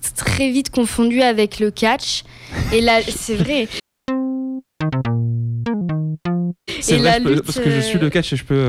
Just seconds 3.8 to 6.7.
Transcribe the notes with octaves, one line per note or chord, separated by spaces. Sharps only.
C4
D#3
C3
A#2
A#3
G#3
F3
D#3
F3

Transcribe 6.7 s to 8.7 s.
C'est vrai, la peux- lutte, parce que je suis le euh, catch et je peux.